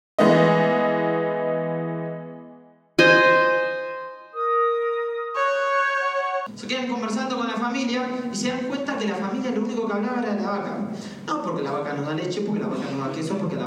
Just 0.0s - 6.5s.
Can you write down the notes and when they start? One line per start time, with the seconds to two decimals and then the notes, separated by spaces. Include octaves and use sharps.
0.19 E3 G#3 B3 D#5
2.99 C5 D#5 G#5
4.33 A#4 D#6
5.36 C#5 F#6 G6
6.00 F#5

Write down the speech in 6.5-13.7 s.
Se quedan conversando con la familia y se dan cuenta que la familia lo único que hablaba era de la vaca. No porque la vaca no da leche, porque la vaca no da queso, porque la